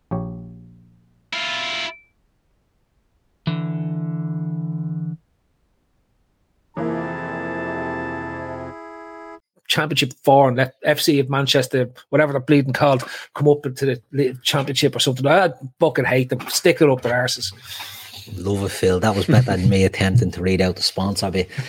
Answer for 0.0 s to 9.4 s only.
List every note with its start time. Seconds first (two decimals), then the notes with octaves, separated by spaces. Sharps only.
0.11 A#1 G4 C#5
1.33 E4 F4
3.47 D3 E3
6.77 F2 C3 E3 A#3 E4 G#4 A5